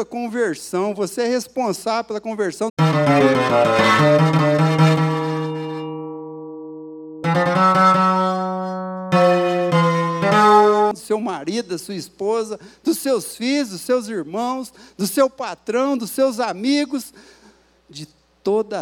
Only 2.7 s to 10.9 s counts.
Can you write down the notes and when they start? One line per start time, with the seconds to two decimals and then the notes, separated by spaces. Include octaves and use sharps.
2.79 D#3
2.93 D3
3.06 C#3
3.20 C3
3.35 B2
3.50 A#2
3.65 A2
3.79 G#2
3.99 D3
4.19 D#3
4.33 D#3
4.39 D3
4.59 D#3
4.78 D#3
4.97 D#3
7.24 E3
7.35 F3
7.46 F3
7.55 F#3
7.75 F#3
7.94 F#3
9.12 F3
9.72 E3
10.22 G3
10.32 G#3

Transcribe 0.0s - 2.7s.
conversão. Você é responsável pela conversão